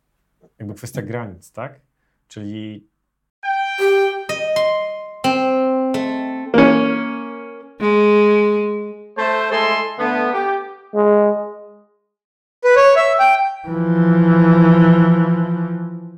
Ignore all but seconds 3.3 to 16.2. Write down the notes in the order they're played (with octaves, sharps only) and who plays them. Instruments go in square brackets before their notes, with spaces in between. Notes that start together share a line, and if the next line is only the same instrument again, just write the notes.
[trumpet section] G5
[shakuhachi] G4
[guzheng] D#5
C6
C4
A3
[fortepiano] A#3 C#4
[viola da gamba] G#3
[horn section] A3 C5
G#3 A3 E4 A4 C6
D3 A3 B3
G4
[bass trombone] G#3
[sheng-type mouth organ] B4
C#5
E5
G5
[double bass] E3 F3